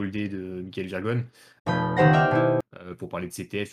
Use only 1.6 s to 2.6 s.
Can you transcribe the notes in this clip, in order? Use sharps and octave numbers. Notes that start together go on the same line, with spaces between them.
F1 B2 F3 B5 G6
C#2 D#3 G4 C5 F#5 A#6
D5 E5 G5 F6
B2 D#4 E4